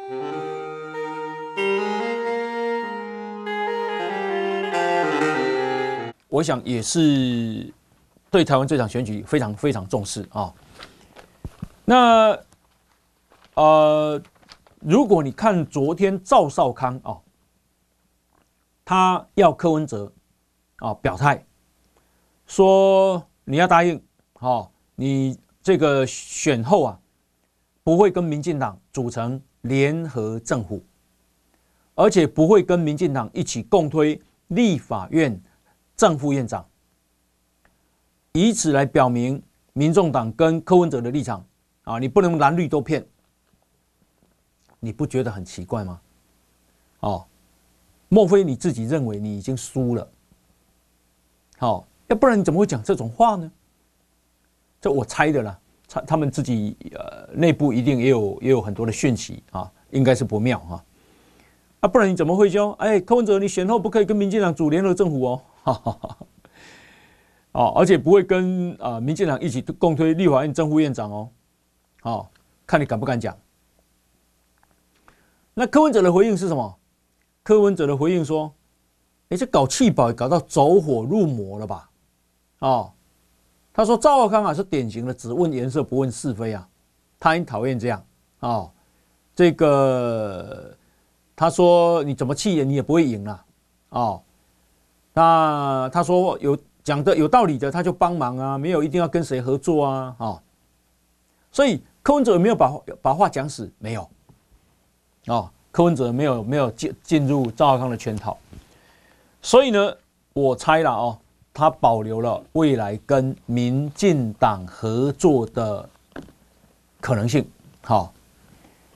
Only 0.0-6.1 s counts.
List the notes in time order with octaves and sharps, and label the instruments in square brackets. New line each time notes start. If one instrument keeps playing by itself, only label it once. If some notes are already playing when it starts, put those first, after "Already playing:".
Already playing: [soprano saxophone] G4
[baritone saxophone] C3
D3
D#3
[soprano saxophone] A#4
[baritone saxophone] G3
G#3
A#3
A#3
G#3
[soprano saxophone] G#4
A#4
G#4
[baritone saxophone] F3
[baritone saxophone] G3 [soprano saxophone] G4
[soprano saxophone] F4
F4
G#4
[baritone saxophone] F3 [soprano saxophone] G4
[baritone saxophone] D#3
D3
D#3
[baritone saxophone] C3 [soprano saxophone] G4
[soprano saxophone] G#4
G#4
[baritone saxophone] A#2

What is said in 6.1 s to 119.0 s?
我想也是对台湾这场选举非常非常重视啊。那呃。如果你看昨天赵少康啊，他要柯文哲啊表态，说你要答应，好，你这个选后啊，不会跟民进党组成联合政府，而且不会跟民进党一起共推立法院正副院长，以此来表明民众党跟柯文哲的立场啊，你不能蓝绿都骗。你不觉得很奇怪吗？哦，莫非你自己认为你已经输了？好、要不然你怎么会讲这种话呢？这我猜的啦，他他们自己呃内部一定也有也有很多的讯息啊，应该是不妙哈。啊，不然你怎么会说？哎，柯文哲，你选后不可以跟民进党组联合政府哦，哈哈哈。哦，而且不会跟啊、呃、民进党一起共推立法院正副院长哦，哦，看你敢不敢讲。那柯文哲的回应是什么？柯文哲的回应说：“你，这搞气保搞到走火入魔了吧？”哦，他说：“赵少康啊，是典型的只问颜色不问是非啊，他很讨厌这样哦。这个他说你怎么气人你也不会赢啊。哦，那他说有讲的有道理的他就帮忙啊，没有一定要跟谁合作啊。哦，所以柯文哲有没有把把话讲死？没有。”哦，柯文哲没有没有进进入赵少康的圈套，所以呢，我猜了哦，他保留了未来跟民进党合作的可能性。好，